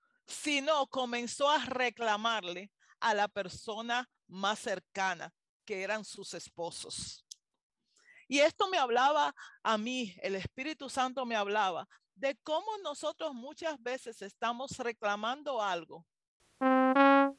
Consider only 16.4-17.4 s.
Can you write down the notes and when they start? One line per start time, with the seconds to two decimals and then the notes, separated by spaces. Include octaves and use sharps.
16.62 C4
16.96 C#4